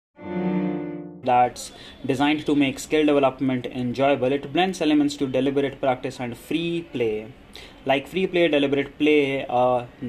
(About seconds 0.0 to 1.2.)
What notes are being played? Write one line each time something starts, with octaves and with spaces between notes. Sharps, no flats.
F2 D#3 F3 F#3 D4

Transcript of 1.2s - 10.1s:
that's designed to make skill development enjoyable. It blends elements to deliberate practice and free play like free play deliberate play uh,